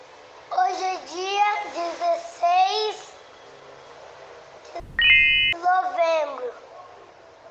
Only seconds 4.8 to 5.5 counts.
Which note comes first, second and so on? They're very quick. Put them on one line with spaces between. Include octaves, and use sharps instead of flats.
A#6 F#7 D#7 E7 C7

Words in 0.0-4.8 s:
Hoje é dia 16 de